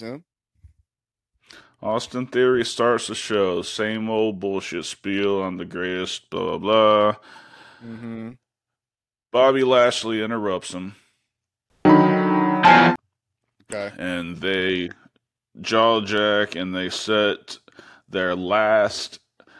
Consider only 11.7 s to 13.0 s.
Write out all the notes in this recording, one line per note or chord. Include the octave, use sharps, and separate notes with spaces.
D3 D#3 F#3 D#4 B5
E2 F3 G#5 A5